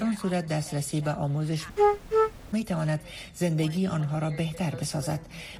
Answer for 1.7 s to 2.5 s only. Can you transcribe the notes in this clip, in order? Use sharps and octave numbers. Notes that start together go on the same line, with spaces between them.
G#4
A4